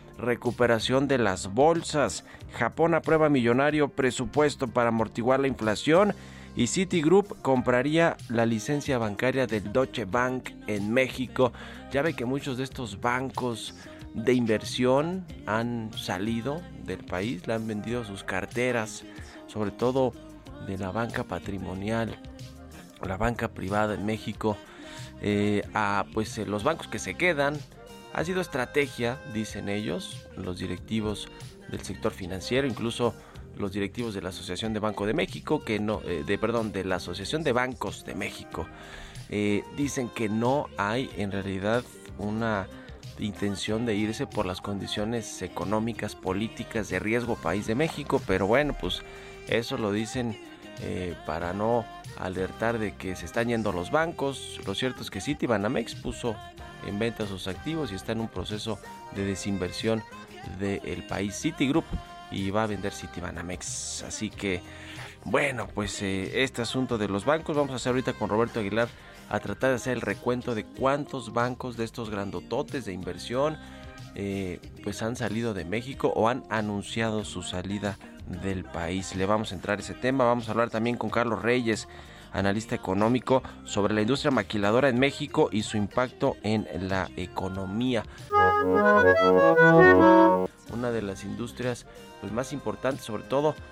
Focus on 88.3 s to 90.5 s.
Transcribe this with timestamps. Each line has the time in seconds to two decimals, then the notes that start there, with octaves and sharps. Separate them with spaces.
88.32 F#2 G#4
88.53 F#2
88.73 G#3 G#4
88.83 B4
88.94 F#2 B4
89.04 C#5
89.14 F#2 E5
89.35 E3 C#5
89.55 E3 B4
89.76 F#2 F#4
89.97 F#3 E4
90.18 F#2